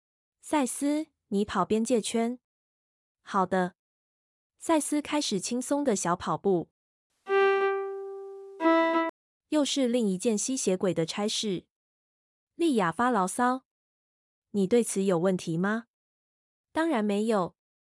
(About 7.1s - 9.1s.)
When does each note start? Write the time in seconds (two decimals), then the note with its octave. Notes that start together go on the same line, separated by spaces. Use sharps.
7.28 G4
8.61 E4